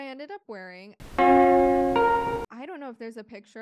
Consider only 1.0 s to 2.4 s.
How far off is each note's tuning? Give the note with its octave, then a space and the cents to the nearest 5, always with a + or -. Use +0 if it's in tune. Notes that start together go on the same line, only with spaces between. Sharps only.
C#4 -35 F4 +40
A#4 +0 A#5 +0